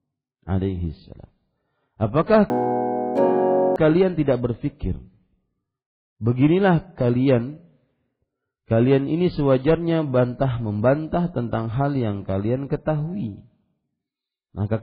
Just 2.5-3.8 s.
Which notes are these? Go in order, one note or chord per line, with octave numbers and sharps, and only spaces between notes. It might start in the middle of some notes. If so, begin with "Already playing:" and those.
Already playing: B2 G#3 B3 D#4
C#3 F#3 A#3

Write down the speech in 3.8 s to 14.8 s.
kalian tidak berpikir? Beginilah kalian, kalian ini sewajarnya bantah membantah tentang hal yang kalian ketahui. Maka